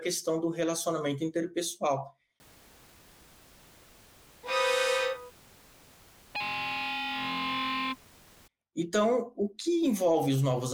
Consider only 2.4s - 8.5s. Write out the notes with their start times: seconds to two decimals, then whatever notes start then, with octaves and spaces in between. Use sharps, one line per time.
4.47 A3 D#4 G4 B4 C5 D#6
6.36 C4 G#5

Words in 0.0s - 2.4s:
questão do relacionamento interpessoal.